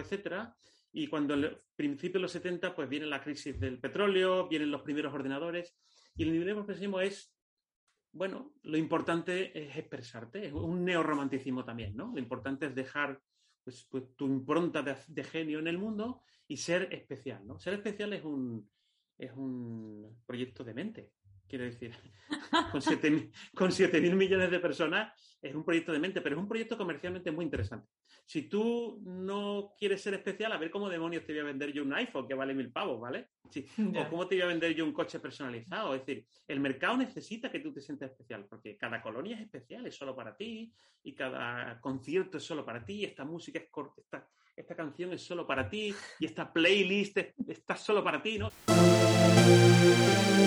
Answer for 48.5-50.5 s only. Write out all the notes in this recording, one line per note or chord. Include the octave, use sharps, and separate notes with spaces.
A2 F3 E5
A#2 F3 G5
A2 G3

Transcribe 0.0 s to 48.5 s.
etcétera, y cuando el principio de los 70, pues viene la crisis del petróleo, vienen los primeros ordenadores, y el individualismo expresivo es bueno, lo importante es expresarte, es un neorromanticismo también, ¿no? Lo importante es dejar pues, pues, tu impronta de, genio en el mundo y ser especial, ¿no? Ser especial es un, es un proyecto de mente. Quiero decir, con 7 mil millones de personas es un proyecto de mente, pero es un proyecto comercialmente muy interesante. Si tú no quieres ser especial, a ver cómo demonios te voy a vender yo un iPhone que vale mil pavos, ¿vale? O cómo te voy a vender yo un coche personalizado. Es decir, el mercado necesita que tú te sientas especial, porque cada colonia es especial, es solo para ti, y cada concierto es solo para ti, esta música es corta, esta, esta canción es solo para ti, y esta playlist está solo para ti, ¿no?